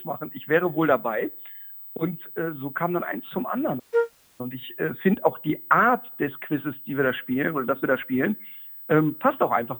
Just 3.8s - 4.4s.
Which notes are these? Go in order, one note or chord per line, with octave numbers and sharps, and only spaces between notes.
A#4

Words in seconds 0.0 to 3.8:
machen, ich wäre wohl dabei. Und äh, so kam dann eins zum anderen.